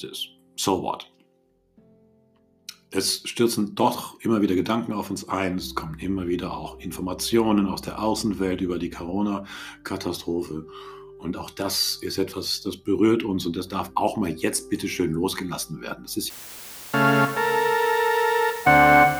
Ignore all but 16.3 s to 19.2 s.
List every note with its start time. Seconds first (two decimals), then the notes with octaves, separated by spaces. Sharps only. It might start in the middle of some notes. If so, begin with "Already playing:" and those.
16.94 C#3 A3 F5
17.37 A4 A#4
18.66 D2 D3 C4 F#5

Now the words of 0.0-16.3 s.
ist. So what? Es stürzen doch immer wieder Gedanken auf uns ein. Es kommen immer wieder auch Informationen aus der Außenwelt über die Corona-Katastrophe. Und auch das ist etwas, das berührt uns und das darf auch mal jetzt bitte schön losgelassen werden. Das ist